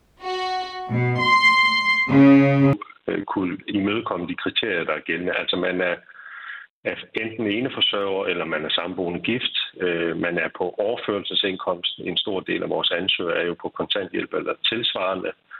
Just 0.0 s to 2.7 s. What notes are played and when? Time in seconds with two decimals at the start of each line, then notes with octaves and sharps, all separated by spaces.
0.22 F#4
0.88 B2
1.19 C6
2.08 C#3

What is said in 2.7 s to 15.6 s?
øh kunne imødekomme de kriterier, der er gældende. Altså man er, er enten ene forsørger, eller man er samboende gift. Øh, man er på overførelsesindkomst. En stor del af vores ansøgere er jo på kontanthjælp eller tilsvarende